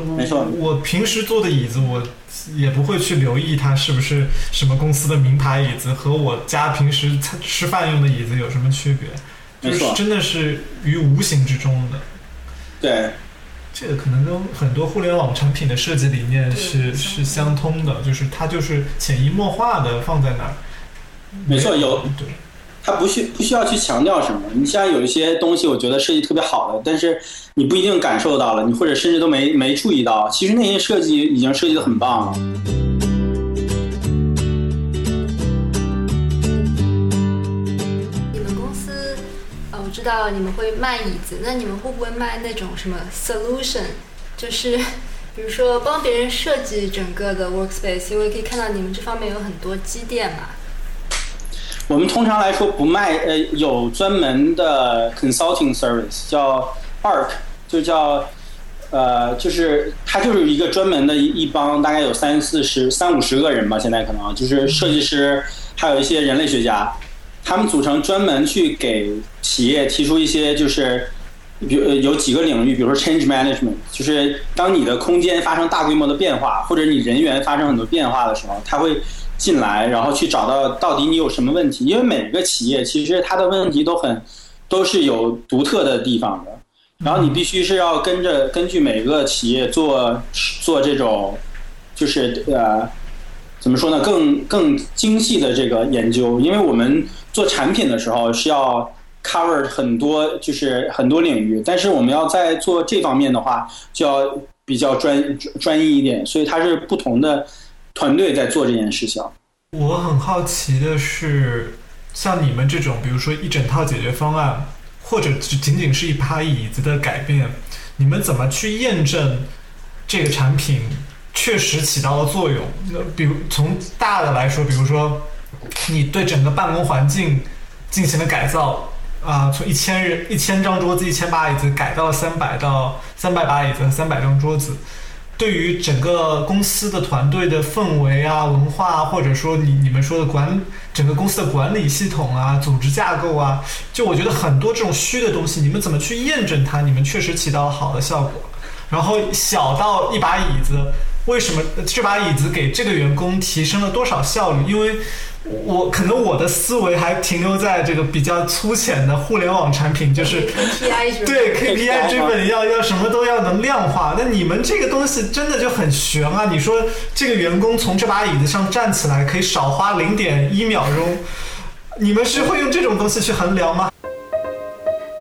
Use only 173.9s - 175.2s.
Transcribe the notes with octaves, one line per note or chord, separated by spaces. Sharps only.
C5
D#5
C5
D#5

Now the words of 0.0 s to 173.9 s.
没错我平时坐的椅子，我也不会去留意它是不是什么公司的名牌椅子，和我家平时吃饭用的椅子有什么区别？就是没错真的是于无形之中的。对，这个可能跟很多互联网产品的设计理念是是相通的，就是它就是潜移默化的放在那儿。没错有对。它不需不需要去强调什么。你像有一些东西，我觉得设计特别好的，但是你不一定感受到了，你或者甚至都没没注意到，其实那些设计已经设计的很棒了。你们公司，呃，我知道你们会卖椅子，那你们会不会卖那种什么 solution？就是 比如说帮别人设计整个的 workspace，因为可以看到你们这方面有很多积淀嘛。我们通常来说不卖，呃，有专门的 consulting service 叫 ARC，就叫呃，就是它就是一个专门的一一帮，大概有三四十、三五十个人吧，现在可能就是设计师，还有一些人类学家，他们组成专门去给企业提出一些就是。比如呃有几个领域，比如说 change management，就是当你的空间发生大规模的变化，或者你人员发生很多变化的时候，他会 进来，然后去找到到底你有什么问题。因为每个企业其实它的问题都很都是有独特的地方的，然后你必须是要跟着根据每个企业做做这种就是呃怎么说呢，更更精细的这个研究，因为我们做产品的时候是要 cover 很多就是很多领域，但是我们要在做这方面的话，就要比较专专一一点，所以它是不同的 团队在做这件事情。我很好奇的是，像你们这种，比如说一整套解决方案，或者只仅仅是一把椅子的改变，你们怎么去验证这个产品确实起到了作用？那比如从大的来说，比如说你对整个办公环境进行了改造。啊，从一千人、一千张桌子、一千把椅子改到了三百到三百把椅子和三百张桌子，对于整个公司的团队的氛围啊、文化，或者说你你们说的管整个公司的管理系统啊、组织架构啊，就我觉得很多这种虚的东西，你们怎么去验证它？你们确实起到了好的效果。然后小到一把椅子，为什么这把椅子给这个员工提升了多少效率？因为 我可能我的思维还停留在这个比较粗浅的互联网产品，就是 KPI？对 KPI 追本要要什么都要能量化，那你们这个东西真的就很悬啊！你说这个员工从这把椅子上站起来可以少花零点一秒钟，你们是会用这种东西去衡量吗？